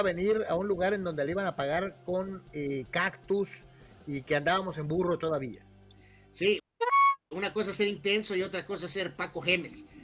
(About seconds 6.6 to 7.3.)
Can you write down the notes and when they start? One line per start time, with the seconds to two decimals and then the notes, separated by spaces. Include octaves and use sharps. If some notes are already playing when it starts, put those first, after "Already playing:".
6.80 A#4
6.86 B4
6.91 C#6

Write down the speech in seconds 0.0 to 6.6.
a venir a un lugar en donde le iban a pagar con eh, cactus y que andábamos en burro todavía. Sí,